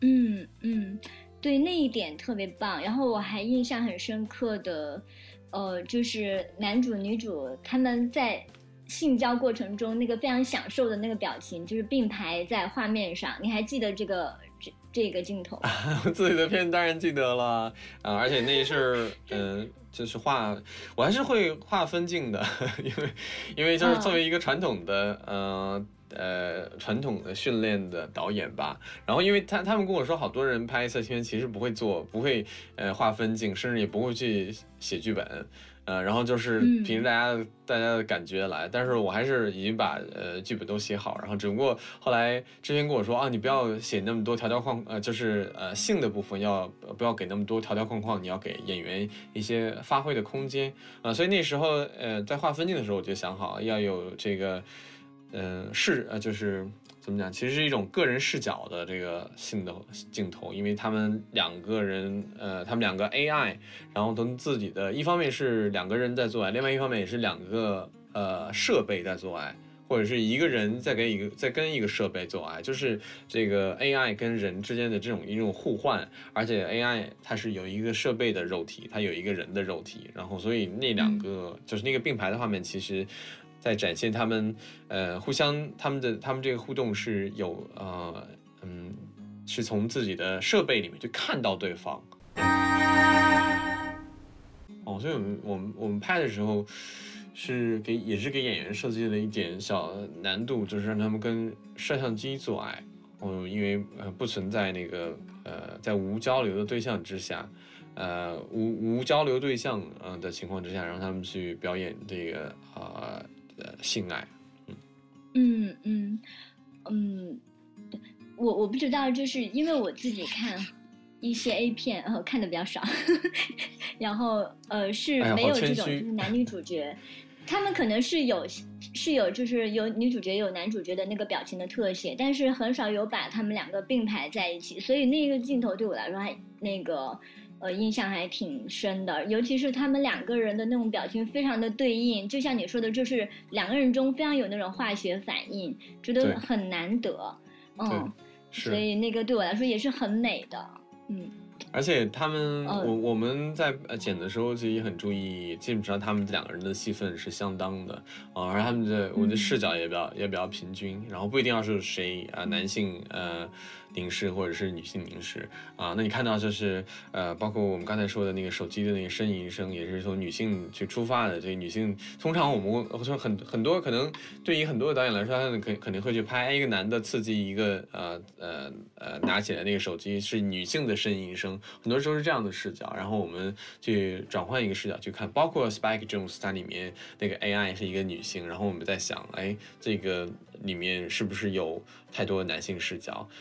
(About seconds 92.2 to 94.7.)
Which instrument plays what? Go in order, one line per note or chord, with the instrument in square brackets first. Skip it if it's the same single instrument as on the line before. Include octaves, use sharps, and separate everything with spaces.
[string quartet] F#2 D#4 G5 A#6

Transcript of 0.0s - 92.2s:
嗯嗯。对那一点特别棒，然后我还印象很深刻的，呃，就是男主女主他们在性交过程中那个非常享受的那个表情，就是并排在画面上。你还记得这个这这个镜头？自己的片当然记得了啊，而且那是嗯，就是画，我还是会画分镜的，因为因为就是作为一个传统的呃。呃，传统的训练的导演吧，然后因为他他们跟我说，好多人拍色情片其实不会做，不会呃划分镜，甚至也不会去写剧本，呃，然后就是凭着大家大家的感觉来。但是我还是已经把呃剧本都写好，然后只不过后来之前跟我说啊，你不要写那么多条条框，呃，就是呃性的部分要不要给那么多条条框框，你要给演员一些发挥的空间啊。所以那时候呃在划分镜的时候，我就想好要有这个。嗯，视呃，就是怎么讲，其实是一种个人视角的这个性的 镜头，因为他们两个人，呃，他们两个 AI，然后跟自己的一方面是两个人在做爱，另外一方面也是两个呃设备在做爱，或者是一个人在跟一个在跟一个设备做爱，就是这个 AI 跟人之间的这种一种互换，而且 AI 它是有一个设备的肉体，它有一个人的肉体，然后所以那两个就是那个并排的画面，其实。在展现他们，呃，互相他们的他们这个互动是有呃嗯，是从自己的设备里面去看到对方